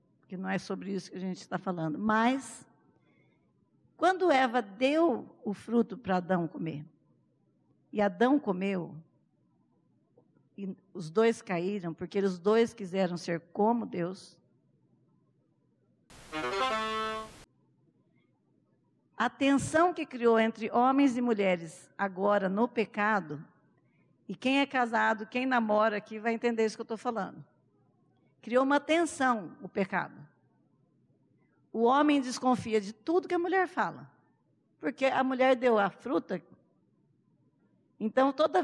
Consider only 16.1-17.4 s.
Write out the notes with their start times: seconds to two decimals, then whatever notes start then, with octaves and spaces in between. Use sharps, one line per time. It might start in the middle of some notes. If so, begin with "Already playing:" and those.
16.32 D#3
16.42 B2
16.51 G3
16.60 C4
16.70 A3